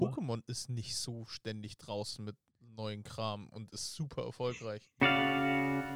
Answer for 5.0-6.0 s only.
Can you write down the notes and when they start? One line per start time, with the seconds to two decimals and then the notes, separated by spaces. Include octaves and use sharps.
5.01 C#3 F#4 D5 F5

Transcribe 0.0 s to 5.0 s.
Pokémon ist nicht so ständig draußen mit neuen Kram und ist super erfolgreich.